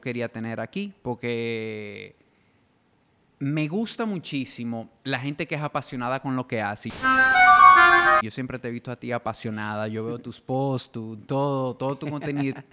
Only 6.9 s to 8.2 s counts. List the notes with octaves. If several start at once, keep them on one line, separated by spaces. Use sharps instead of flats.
C4
G5
F#5
D6
C#6
F4
G5
D#5